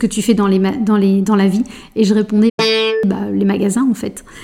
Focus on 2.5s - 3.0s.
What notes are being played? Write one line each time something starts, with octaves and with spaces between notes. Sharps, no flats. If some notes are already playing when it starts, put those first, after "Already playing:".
A3